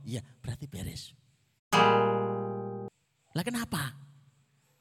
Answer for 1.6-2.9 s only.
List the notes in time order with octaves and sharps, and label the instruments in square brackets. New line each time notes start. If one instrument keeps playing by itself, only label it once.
[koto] A#2 G3 G#3